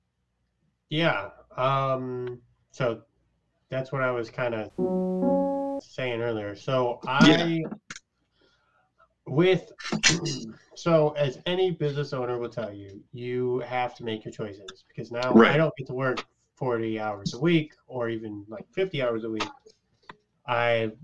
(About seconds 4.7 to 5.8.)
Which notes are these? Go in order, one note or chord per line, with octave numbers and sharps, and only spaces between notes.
F#3
C#4